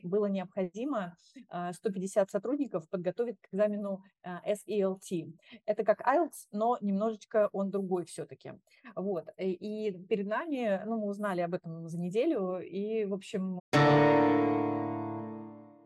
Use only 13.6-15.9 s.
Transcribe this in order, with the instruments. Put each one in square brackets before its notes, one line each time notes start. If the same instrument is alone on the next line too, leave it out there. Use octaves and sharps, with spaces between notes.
[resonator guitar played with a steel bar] A2 D3 A#3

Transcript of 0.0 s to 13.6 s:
было необходимо 150 сотрудников подготовить к экзамену SELT. Это как IELTS, но немножечко он другой все-таки. Вот. И перед нами, ну, мы узнали об этом за неделю, и, в общем,